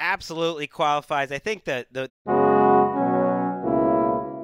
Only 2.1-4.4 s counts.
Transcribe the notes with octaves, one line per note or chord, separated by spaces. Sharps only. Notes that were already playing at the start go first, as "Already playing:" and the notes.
F#2 C#3 G#3 B3 F#4
B2 F#3 C#4
C#2 B2 A#3 E4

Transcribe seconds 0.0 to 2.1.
absolutely qualifies. I think that the